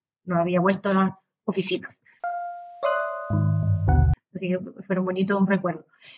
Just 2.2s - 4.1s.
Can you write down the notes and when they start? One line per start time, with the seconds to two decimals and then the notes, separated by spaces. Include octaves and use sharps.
2.24 F5
2.83 C#5 D5 E5 C6 D#6 F#6
3.30 G#2 D#3
3.63 G2
3.87 A#1 D#2 B2 D3 F#5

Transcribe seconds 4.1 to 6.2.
Así que fueron bonitos un recuerdo.